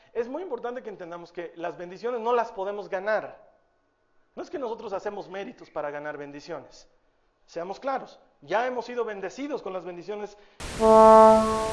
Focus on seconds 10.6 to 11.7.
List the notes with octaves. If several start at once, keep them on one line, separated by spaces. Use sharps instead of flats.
A3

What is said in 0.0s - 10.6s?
es muy importante que entendamos que las bendiciones no las podemos ganar. No es que nosotros hacemos méritos para ganar bendiciones. Seamos claros, ya hemos sido bendecidos con las bendiciones